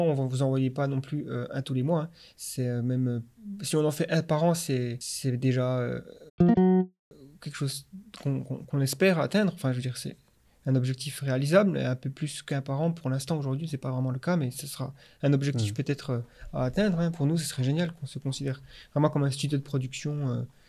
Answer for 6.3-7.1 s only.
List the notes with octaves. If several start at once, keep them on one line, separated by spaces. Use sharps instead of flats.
F3
A#3
F#3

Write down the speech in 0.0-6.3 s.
On va vous envoyer pas non plus euh, un tous les mois. hein. C'est euh, même euh, si on en fait un par an c'est déjà euh,